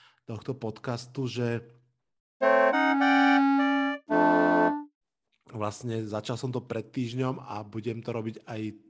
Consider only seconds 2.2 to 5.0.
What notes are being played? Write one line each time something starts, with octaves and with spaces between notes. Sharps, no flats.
A3 C4 C#5
C#4 D#4 F#5
D5 F#5 G5
D5
F2 A3 D4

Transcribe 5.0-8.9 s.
vlastne začal som to pred týždňom a budem to robiť aj